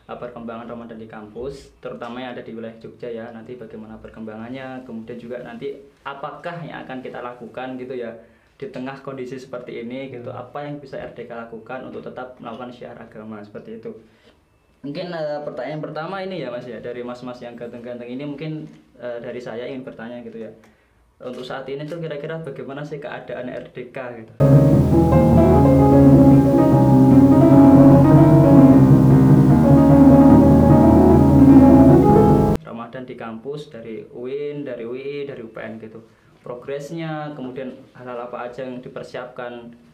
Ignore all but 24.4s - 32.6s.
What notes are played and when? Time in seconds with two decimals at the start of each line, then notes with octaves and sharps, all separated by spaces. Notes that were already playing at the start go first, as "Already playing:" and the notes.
Already playing: C#2 C3 D#3 A4 C5 C#5 D#5
24.52 D#3
24.72 E1
24.92 E3
25.12 D#2 C5
25.32 E1
25.37 E4
25.45 F#4
25.52 C#3 G#4
25.65 C5
25.72 C#2
25.79 G#4
25.92 C#2 C#4
26.05 C4
26.12 E3
26.18 C#4
26.31 C3 C4
26.45 C#4
26.51 E3
26.58 D#4
26.71 C2 C#4
26.91 C3
27.11 F#2 C4
27.21 C#4
27.31 C#3 D#4
27.41 E4
27.51 F#2 C#4
27.64 C4
27.71 F#1
27.77 C#4
27.91 F#1 C#4
28.04 D#4
28.11 D#3
28.17 E4
28.31 D#3 E4
28.44 C#4
28.51 F#1
28.57 C4
28.71 C2
28.90 D#3
29.10 C2
29.30 D#3
29.50 D#2
29.63 C#4
29.70 D#2
29.77 D#4
29.89 D#2 C#4
30.00 C4
30.10 D#2 C#4
30.20 D#4
30.30 E1 D#4
30.40 C#4
30.49 D#2
30.60 C#4
30.69 D#2 D#4
30.83 E4
30.90 E1
30.96 F#4
31.09 C#3 E4
31.19 D#4
31.29 C#3 C#4
31.39 C4
31.49 E3 C4
31.59 C#4
31.69 C#2 E4
31.79 E4
31.89 E3 F#4
32.02 G#4
32.09 G#1
32.16 A4
32.29 G#1